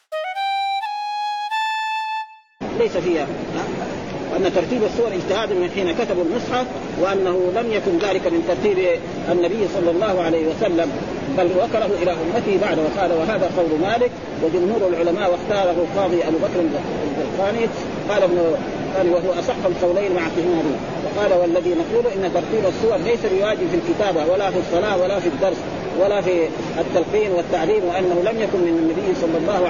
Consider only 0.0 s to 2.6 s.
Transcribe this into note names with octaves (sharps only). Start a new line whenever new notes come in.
D#5
F#5
G5
A5
G#5
A5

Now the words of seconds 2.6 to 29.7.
ليس فيها وأن ترتيب السور اجتهاد من حين كتبوا المصحف وأنه لم يكن ذلك من ترتيب النبي صلى الله عليه وسلم بل وكره إلى امته بعد وقال وهذا قول مالك وجمهور العلماء واختاره القاضي أبو بكر الزرقاني قال ابن قال وهو أصح القولين مع اعتماده وقال والذي نقول إن ترتيب السور ليس بواجب في الكتابة ولا في الصلاة ولا في الدرس ولا في التلقين والتعليم وأنه لم يكن من النبي صلى الله